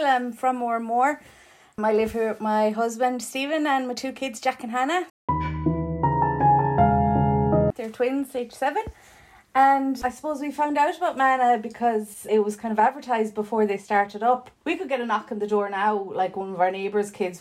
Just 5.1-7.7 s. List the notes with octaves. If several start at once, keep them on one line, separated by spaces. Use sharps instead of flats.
D#2 B5
E3
C#3 A#5
A5
C#3 G#5
A5
E1 F5
C#3
E3 D#5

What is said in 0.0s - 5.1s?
I'm from Oranmore. I live here with my husband Stephen and my two kids, Jack and Hannah.